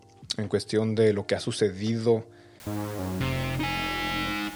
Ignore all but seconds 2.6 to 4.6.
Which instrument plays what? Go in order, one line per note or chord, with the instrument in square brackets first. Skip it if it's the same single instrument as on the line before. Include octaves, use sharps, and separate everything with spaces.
[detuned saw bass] G#2
F#2
[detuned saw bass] F1 [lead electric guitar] C3
[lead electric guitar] D#4 G#5